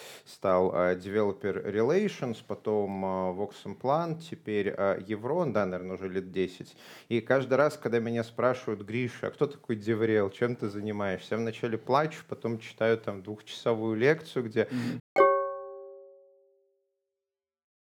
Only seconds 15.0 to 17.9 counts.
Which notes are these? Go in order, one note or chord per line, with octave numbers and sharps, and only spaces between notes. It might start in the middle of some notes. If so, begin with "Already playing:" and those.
G4 C#5 G5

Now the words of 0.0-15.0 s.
стал э, Developer Relations, потом Voximplant, теперь Evrone, да, наверное, уже лет 10. И каждый раз, когда меня спрашивают, Гриша, а кто такой DevRel, чем ты занимаешься? Я вначале плачу, потом читаю там двухчасовую лекцию, где mm-hmm.